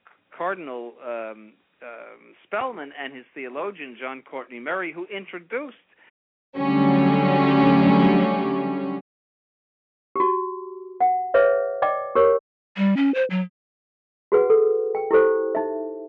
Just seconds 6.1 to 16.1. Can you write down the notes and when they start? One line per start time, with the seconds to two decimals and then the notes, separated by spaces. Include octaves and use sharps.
6.57 D3 F#3 G3 A3 C#4
10.16 F#4 G4
11.00 F#5
11.34 G#4 B4 C#5 D#5 E5
11.82 D5 D#5 G5 D6
12.15 G4 A#4 C#5
12.77 G3
12.97 C#4
13.15 C5
13.30 F#3
14.32 F#4 G#4 B4 F#5
14.50 A4
14.95 G5
15.11 E4 G4 A4 C5
15.55 D#4 E5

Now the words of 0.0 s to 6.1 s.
Cardinal um, um, Spellman and his theologian John Courtney Murray, who introduced